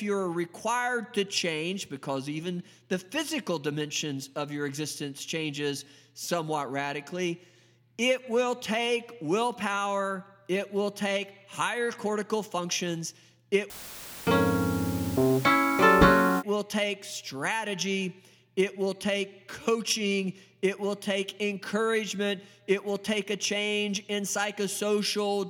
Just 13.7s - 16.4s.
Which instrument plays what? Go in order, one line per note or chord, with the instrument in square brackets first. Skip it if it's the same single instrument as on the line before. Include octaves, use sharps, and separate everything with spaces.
[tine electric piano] F2 G#2 [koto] A#3 C#4
[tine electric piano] C3
[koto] C#4 E4 [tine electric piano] C#7
[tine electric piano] F#3 [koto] G3 F4 A4
[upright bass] A#3 [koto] C#4 F4 F#4